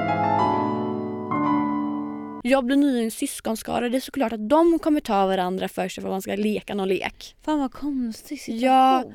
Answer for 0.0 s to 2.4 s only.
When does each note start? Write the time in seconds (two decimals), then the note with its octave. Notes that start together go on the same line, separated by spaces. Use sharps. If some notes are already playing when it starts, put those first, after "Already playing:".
Already playing: G#2 E3 G#3 C4 E5 F5
0.08 G#5
0.24 A5
0.39 B2 A3 D4 B5
1.31 D3 A3 D4 C6
1.46 B5